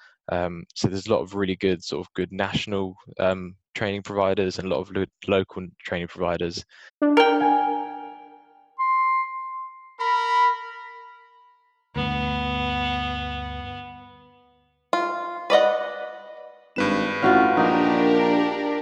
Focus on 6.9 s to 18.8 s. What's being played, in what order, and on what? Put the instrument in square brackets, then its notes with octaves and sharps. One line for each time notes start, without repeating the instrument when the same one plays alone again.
[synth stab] D4
[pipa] A#4 G5
[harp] G#5
[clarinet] C6
[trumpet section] A#4 B5
[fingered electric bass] D2 G2 [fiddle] B3
[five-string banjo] F4
B4 D5 D#5 F#5
[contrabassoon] G#1 [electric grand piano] G2 B4 E7
[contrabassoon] A1 [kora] F4 F#4 F5
[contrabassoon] A#1 [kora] A#3 D#4 [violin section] D4 G4 A#4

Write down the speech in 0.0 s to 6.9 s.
Um, so there's a lot of really good sort of good national um, training providers and a lot of lo- local training providers,